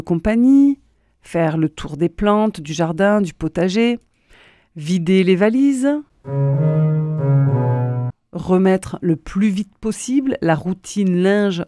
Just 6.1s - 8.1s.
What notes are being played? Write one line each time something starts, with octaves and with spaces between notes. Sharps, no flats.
C#3
D#3
C#3
B2